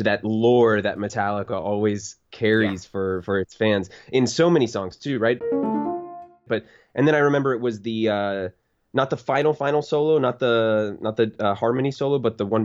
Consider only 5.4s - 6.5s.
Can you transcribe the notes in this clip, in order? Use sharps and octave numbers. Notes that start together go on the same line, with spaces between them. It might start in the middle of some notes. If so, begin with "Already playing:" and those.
A#4
C#4
A3
D4
F4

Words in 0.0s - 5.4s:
to that lore that Metallica always carries yeah. for for its fans in so many songs too, right?